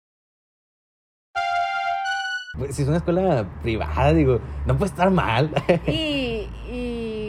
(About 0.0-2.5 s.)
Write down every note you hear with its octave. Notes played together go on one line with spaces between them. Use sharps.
F5 G5
F#6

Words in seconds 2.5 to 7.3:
Pues, si es una escuela privada, digo, no puede estar mal. Y, y,